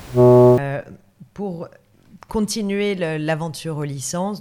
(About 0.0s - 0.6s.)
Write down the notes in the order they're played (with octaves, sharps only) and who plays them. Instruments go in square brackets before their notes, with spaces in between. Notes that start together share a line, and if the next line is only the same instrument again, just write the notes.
[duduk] B2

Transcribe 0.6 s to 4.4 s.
pour continuer l'aventure aux licences.